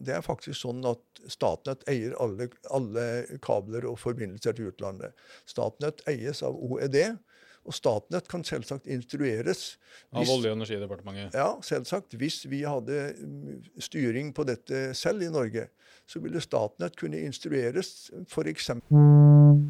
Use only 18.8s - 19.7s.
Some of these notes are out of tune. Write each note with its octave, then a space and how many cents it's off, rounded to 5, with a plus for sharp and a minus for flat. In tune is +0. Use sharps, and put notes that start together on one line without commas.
D3 -5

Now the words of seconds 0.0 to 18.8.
Det er faktisk sånn at Statnett eier alle, alle kabler og forbindelser til utlandet. Statnett eies av OED. Og Statnett kan selvsagt instrueres. Hvis, Av Olje- og energidepartementet? Ja, selvsagt. Hvis vi hadde mm, styring på dette selv i Norge, så ville Statnett kunne instrueres, f.eks.